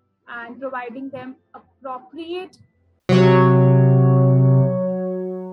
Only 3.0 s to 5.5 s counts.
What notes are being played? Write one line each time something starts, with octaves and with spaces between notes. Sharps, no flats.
C3 F#3 C#5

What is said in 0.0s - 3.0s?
and providing them appropriate